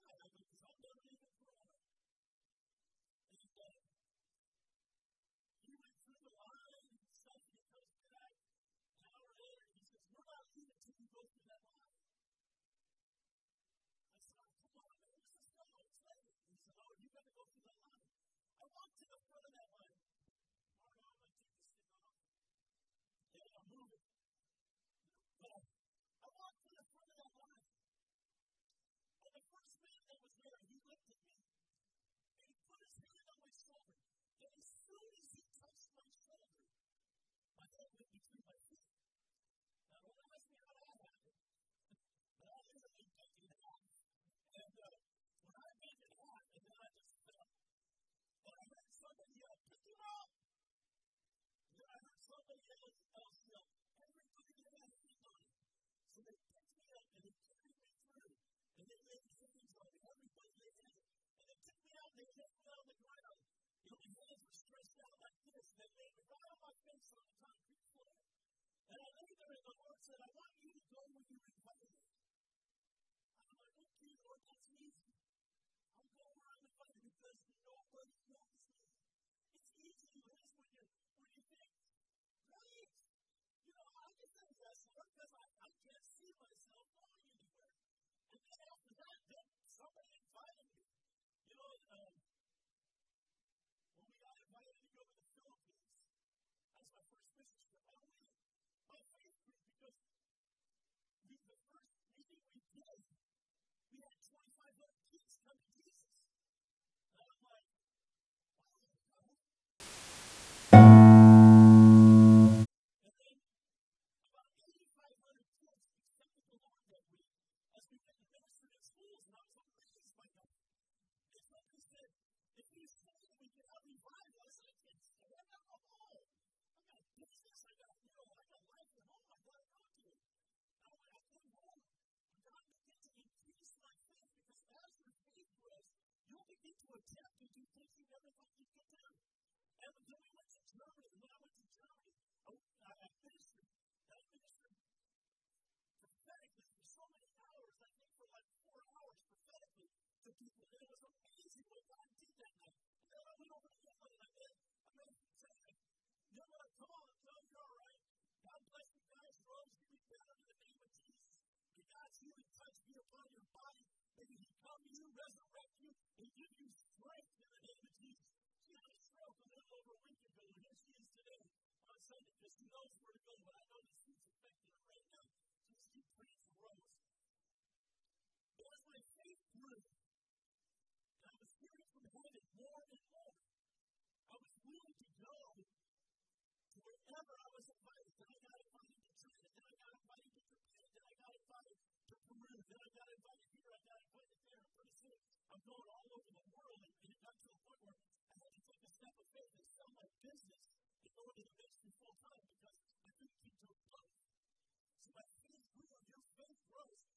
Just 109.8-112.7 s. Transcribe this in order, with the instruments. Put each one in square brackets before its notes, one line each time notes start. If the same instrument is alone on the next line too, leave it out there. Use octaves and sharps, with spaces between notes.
[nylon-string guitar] A2 F#5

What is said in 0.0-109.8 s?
I go, because never even through it. And he said, he went through the line and stuff, and he comes back an hour later, and he says, we're not leaving until you go through that line. I said, oh, come on, man, let's just go. It's late. He said, oh, you got to go through that line. I walked to the front of that line. Mark, I'm going to take this thing off. Yeah, I'm moving. Man was there, he looked at me. And he put his hand on my shoulder. And as soon as he touched my shoulder, my head went between my feet. Now, don't ask me how that happened. but I literally bent in half. And uh, when I bent in half, and then I just fell. And I heard somebody yell, pick him up! And then I heard somebody else, yell, everybody get feet on him. So they picked me up and they carried me through. And they laid me. They me laid me on the ground. You know, my hands were stretched out like this. And they laid me right on my face on the concrete floor. And I lay there and the Lord said, I want you to go where you're invited. I'm like, okay, Lord, that's easy. I'll go where I'm invited because nobody knows me. It's easy to live when you when you think, great. You know, I can say yes, Lord, because I, I can't see myself going anywhere. And then after that, then somebody invited me. You know, um, when we got invited to go to the Philippines, that's my first mission trip. I went. My faith grew because we, the first meeting we did, we had 2,500 kids come to Jesus. And I'm like, wow, God.